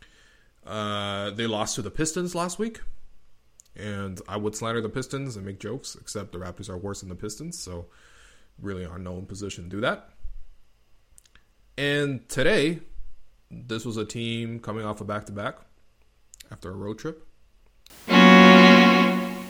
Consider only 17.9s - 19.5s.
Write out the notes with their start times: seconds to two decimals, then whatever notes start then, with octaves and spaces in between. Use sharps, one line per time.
18.08 F#3 A#3 B3 C#4 F4 F#4